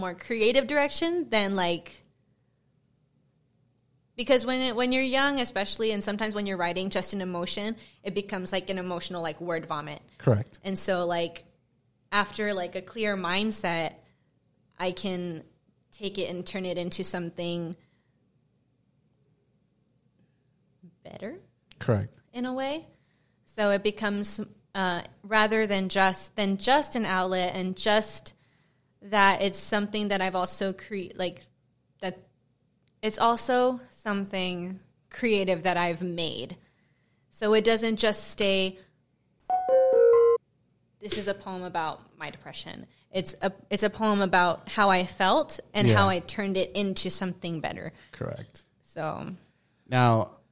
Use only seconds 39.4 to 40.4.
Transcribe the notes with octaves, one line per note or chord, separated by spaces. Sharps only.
F#5
C5
A#4
C6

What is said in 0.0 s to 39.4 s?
more creative direction than like because when it, when you're young especially and sometimes when you're writing just an emotion it becomes like an emotional like word vomit Correct. and so like after like a clear mindset i can take it and turn it into something better Correct. in a way so it becomes uh, rather than just than just an outlet and just that it's something that i've also create like that it's also something creative that i've made so it doesn't just stay